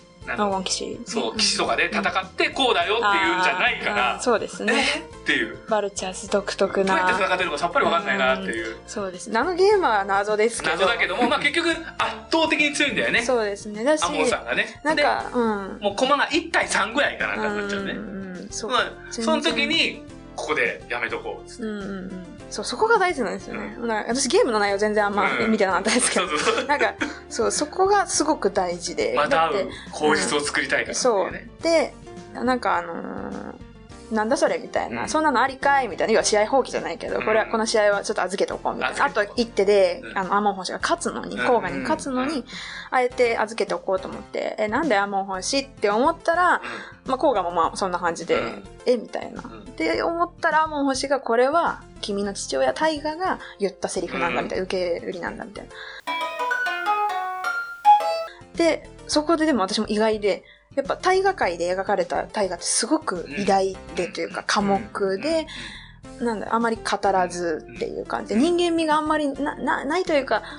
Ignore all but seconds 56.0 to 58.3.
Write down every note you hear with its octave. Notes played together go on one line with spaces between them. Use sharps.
E4
D#5
B4
F#6
F4
G#4
F#4
F6
G#5
E5